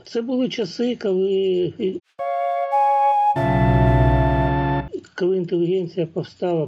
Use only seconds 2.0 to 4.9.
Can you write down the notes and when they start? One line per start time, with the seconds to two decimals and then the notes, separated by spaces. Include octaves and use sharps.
2.19 C#5 F5
2.71 G#5
3.36 B1 C#3 F4 E5 A5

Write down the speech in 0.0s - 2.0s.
Це були часи, коли